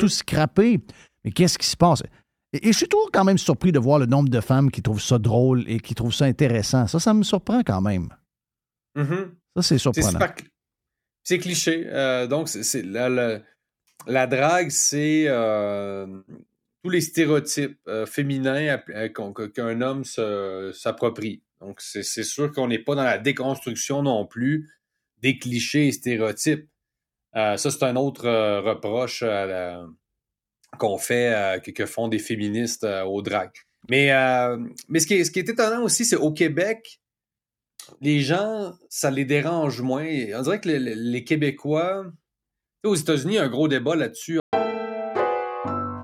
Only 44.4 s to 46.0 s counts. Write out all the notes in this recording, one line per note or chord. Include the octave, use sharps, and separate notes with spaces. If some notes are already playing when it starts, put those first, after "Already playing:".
A3 A#3 E5 G5
F#4 G#4 B4 C5 D5
G1 E6